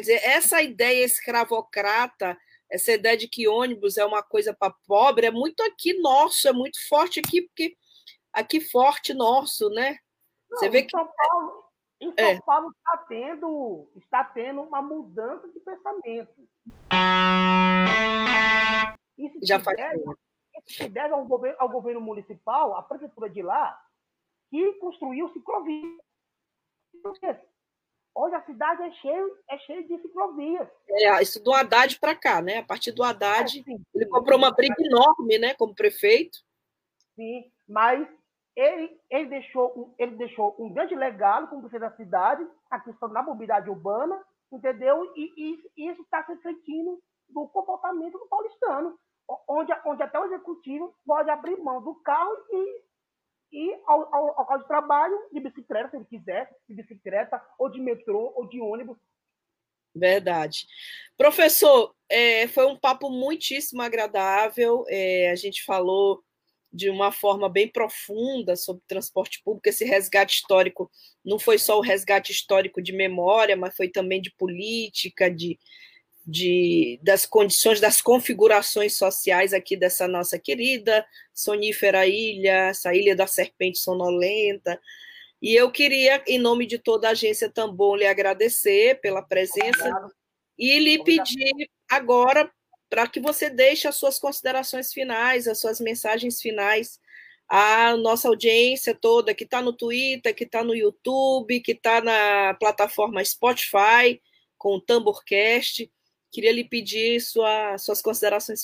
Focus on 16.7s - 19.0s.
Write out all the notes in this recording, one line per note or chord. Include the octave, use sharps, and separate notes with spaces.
F#3
A3
B3
A3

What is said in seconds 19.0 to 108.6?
Isso Já faz deve, isso se deve ao governo, ao governo municipal, à prefeitura de lá, que construiu ciclovias. Hoje a cidade é cheia, é cheia de ciclovias. É, isso do Haddad para cá, né? A partir do Haddad, é, sim, ele comprou uma briga enorme, né, como prefeito. Sim, mas ele, ele, deixou, um, ele deixou um grande legado como prefeito da cidade, a questão da mobilidade urbana, entendeu? E, e isso está se refletindo no comportamento do paulistano, onde, onde até o executivo pode abrir mão do carro e e ao, ao, local de trabalho de bicicleta, se ele quiser, de bicicleta, ou de metrô, ou de ônibus. Verdade. Professor, é, foi um papo muitíssimo agradável. É, a gente falou de uma forma bem profunda sobre transporte público. Esse resgate histórico não foi só o resgate histórico de memória, mas foi também de política, de de, das condições, das configurações sociais aqui dessa nossa querida sonífera ilha, essa ilha da serpente sonolenta. E eu queria, em nome de toda a agência Tambor, lhe agradecer pela presença Obrigado. e lhe Obrigado. pedir agora para que você deixe as suas considerações finais, as suas mensagens finais à nossa audiência toda que está no Twitter, que está no YouTube, que está na plataforma Spotify, com o Tamborcast Queria lhe pedir sua, suas considerações